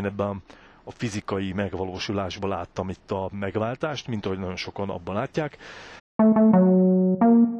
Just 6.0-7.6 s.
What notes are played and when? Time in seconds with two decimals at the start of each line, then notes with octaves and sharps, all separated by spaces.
6.19 A3
6.36 A3
6.53 F#3
7.21 A#3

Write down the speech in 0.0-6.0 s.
Én ebben a fizikai megvalósulásban láttam itt a megváltást, mint ahogy nagyon sokan abban látják,